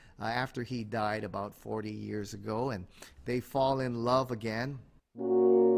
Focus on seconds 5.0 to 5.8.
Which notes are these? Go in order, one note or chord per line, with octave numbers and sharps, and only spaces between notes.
A#2 A#3 C#4 F#4 A#4